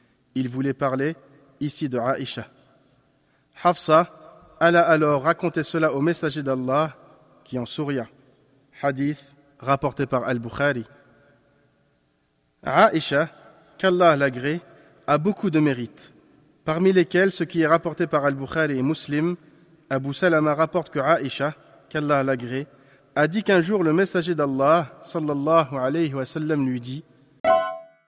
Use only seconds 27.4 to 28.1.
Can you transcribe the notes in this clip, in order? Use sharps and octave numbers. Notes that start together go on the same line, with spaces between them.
E5 F#5 C6